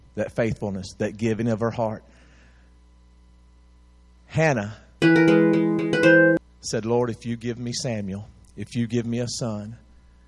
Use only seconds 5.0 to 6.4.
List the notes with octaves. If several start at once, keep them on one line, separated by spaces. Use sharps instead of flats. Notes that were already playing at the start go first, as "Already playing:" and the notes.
E3 B4
A#4
G#3 B4
G#3
G#3
B4
E3 C5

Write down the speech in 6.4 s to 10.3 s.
said, Lord, if you give me Samuel, if you give me a son,